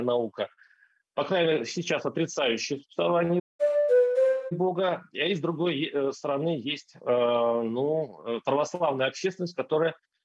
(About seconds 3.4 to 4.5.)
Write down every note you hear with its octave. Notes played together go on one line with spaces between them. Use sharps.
D5
B4
C5